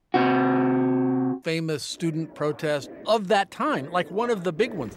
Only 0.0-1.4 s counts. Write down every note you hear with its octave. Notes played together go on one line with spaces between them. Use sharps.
C3 F#4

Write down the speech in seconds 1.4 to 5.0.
famous student protest of that time, like one of the big ones.